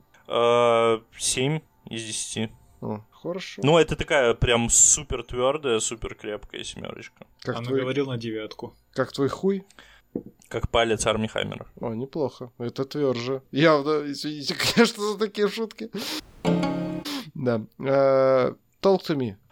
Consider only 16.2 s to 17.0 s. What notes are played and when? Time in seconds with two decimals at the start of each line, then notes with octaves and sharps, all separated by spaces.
16.45 F2 C#3 F3 D4 D#4
16.63 C#4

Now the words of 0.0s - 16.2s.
А, 7 из 10. О, хорошо. Ну, это такая прям супер твердая, супер крепкая семерочка. Как Она твой... говорил на девятку. Как твой хуй? Как палец Арми Хаммера. О, неплохо. Это тверже. Явно, извините, конечно, за такие шутки.